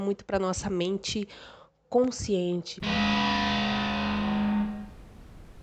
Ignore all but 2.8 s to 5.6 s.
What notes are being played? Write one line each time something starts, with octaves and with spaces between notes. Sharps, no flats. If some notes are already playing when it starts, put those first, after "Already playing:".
G#3 B4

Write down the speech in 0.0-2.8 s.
muito para nossa mente consciente,